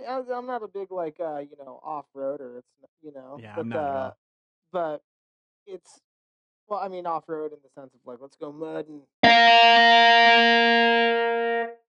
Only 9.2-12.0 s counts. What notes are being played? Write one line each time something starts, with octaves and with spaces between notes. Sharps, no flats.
A#4 F5